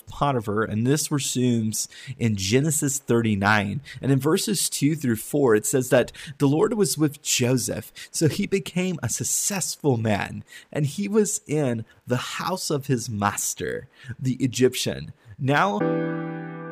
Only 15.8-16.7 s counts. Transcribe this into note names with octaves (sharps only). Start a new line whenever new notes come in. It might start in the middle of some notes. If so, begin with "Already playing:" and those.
Already playing: E3 B3 D4 G4